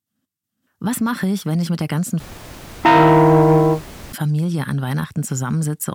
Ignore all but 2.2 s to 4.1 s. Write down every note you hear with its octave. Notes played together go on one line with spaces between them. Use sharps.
D#3 E4 F5 A#5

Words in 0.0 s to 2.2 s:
Was mache ich, wenn ich mit der ganzen